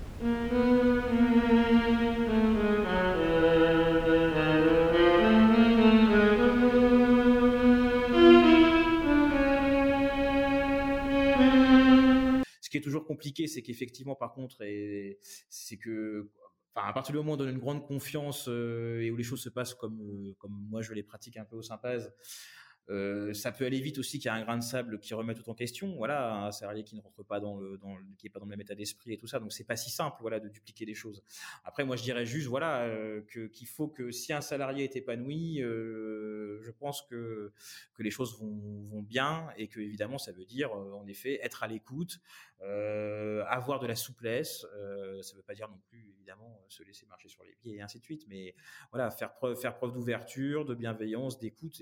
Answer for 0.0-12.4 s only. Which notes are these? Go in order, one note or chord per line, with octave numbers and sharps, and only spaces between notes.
A#3
B3
B3
A#3
A3
G#3
F#3
E3
E3
D#3
E3
F3
A3
A#3
A3
G#3
B3
B3
F4
E4
D4
C#4
C#4
C#4
C4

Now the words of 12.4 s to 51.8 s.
Ce qui est toujours compliqué, c'est qu'effectivement, par contre, c'est que à partir du moment où on donne une grande confiance euh, et où les choses se passent comme euh, comme moi je les pratique un peu au Sympaz, euh, ça peut aller vite aussi qu'il y a un grain de sable qui remet tout en question. Voilà, un salarié qui ne rentre pas dans le, dans qui est pas dans le même état d'esprit et tout ça. Donc c'est pas si simple, voilà, de dupliquer les choses. Après, moi je dirais juste, voilà, euh, que qu'il faut que si un salarié est épanoui, euh, je pense que que les choses vont, vont bien et que évidemment ça veut dire en effet être à l'écoute, avoir de la souplesse. ça veut pas dire non plus évidemment se laisser marcher sur les pieds et ainsi de suite, mais voilà, faire preuve faire preuve d'ouverture, de bienveillance, d'écoute.